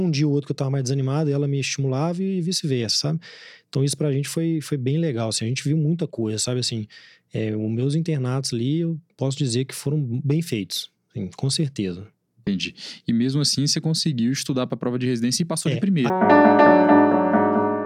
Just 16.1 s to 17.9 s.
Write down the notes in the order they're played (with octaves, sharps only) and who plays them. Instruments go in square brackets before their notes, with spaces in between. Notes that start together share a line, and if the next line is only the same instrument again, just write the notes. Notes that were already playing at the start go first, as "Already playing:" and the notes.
Already playing: [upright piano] F#3
G#2
D4
G#2
D4
F#3
G#2 D4
F#3
G#2
G#2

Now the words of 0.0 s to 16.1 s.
um dia ou outro que eu tava mais desanimado, e ela me estimulava e vice-versa, sabe? Então isso pra gente foi, foi bem legal, assim, a gente viu muita coisa, sabe assim, é, os meus internatos ali, eu posso dizer que foram bem feitos, assim, com certeza. Entendi. E mesmo assim você conseguiu estudar para a prova de residência e passou é, de primeira,